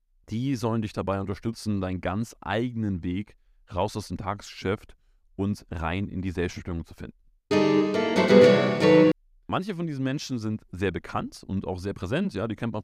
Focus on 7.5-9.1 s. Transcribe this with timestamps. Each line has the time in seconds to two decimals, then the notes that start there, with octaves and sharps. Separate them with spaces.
7.51 D3 G3 D#4 G#4
7.94 A#3 E4 A4
8.16 F#3 A3 D4 E4 F#4 C5
8.28 C3 G3 B3 F#4 G#4
8.41 C3 E3 E4 F#4 C#5 D5
8.80 D#3 F#3 A4 B4 C#5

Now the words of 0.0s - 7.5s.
die sollen dich dabei unterstützen, deinen ganz eigenen Weg raus aus dem Tagesgeschäft und rein in die Selbstbestimmung zu finden.